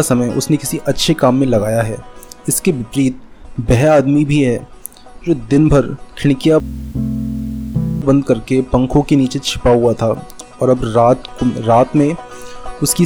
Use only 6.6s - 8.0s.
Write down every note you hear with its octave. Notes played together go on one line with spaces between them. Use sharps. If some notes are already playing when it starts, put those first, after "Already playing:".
Already playing: C2 C3 A3
C2 C3 E3 A3
C2 C3 E3 A3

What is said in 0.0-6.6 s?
समय उसने किसी अच्छे काम में लगाया है। इसके विपरीत वह आदमी भी है जो दिन भर खिड़कियाँ